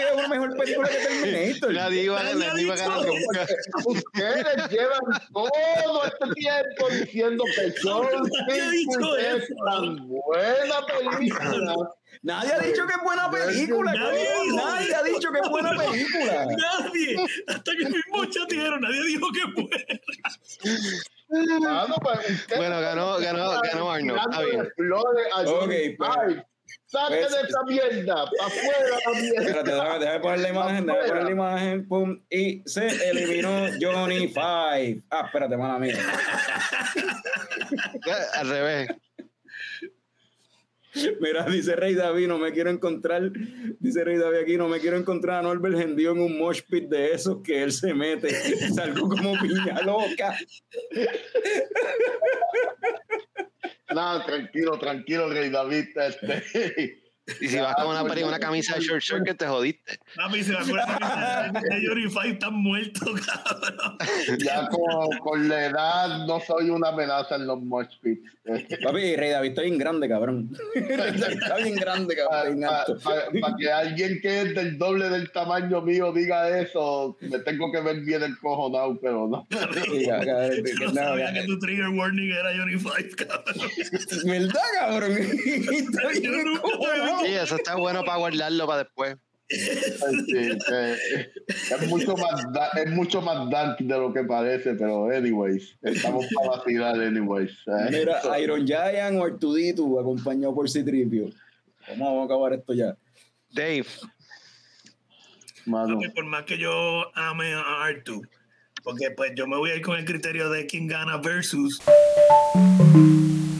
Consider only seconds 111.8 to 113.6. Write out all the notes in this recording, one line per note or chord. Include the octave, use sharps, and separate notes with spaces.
D5
D5
A5
F#3
D#3
D#4